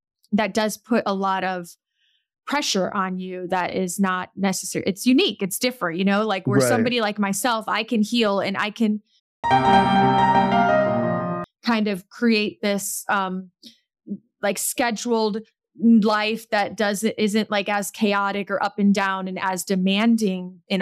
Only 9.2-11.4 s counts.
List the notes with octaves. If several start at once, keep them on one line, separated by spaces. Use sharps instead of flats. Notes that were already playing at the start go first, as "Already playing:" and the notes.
A#5
C3 G5
G3 A#5
G5
G3
G5
C3
C3 A#5
G3 G5
G3 F5
C3 D#5
A#2
F3
F3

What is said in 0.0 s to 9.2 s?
that does put a lot of pressure on you that is not necessary. It's unique. It's different you know like where right. somebody like myself i can heal and i can